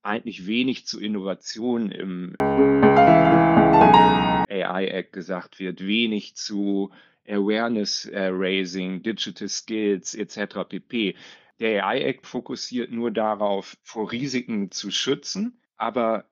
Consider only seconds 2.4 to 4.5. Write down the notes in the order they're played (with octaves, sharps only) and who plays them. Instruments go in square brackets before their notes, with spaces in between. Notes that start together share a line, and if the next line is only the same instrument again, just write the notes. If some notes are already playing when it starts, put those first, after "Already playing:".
Already playing: [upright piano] C#2
C#3
C#2
F5
E3 E5
F5
E3
C#2
A5
B1 G#5
A#5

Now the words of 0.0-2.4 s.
eigentlich wenig zu Innovation im